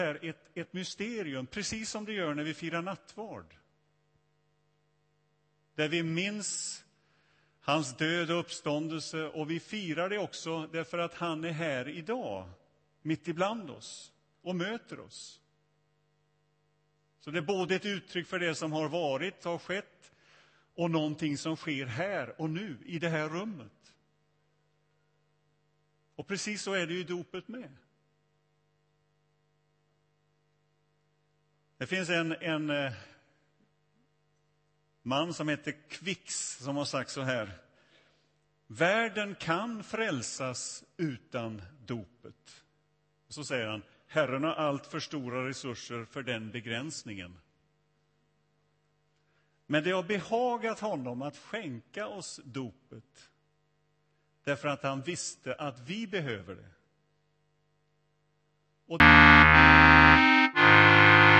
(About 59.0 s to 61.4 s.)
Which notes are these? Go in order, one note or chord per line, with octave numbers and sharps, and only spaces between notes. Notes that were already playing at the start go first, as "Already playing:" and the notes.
Already playing: D#2 D#3 A#3 D4
C4 D#4
G#2 D#3 D4 F4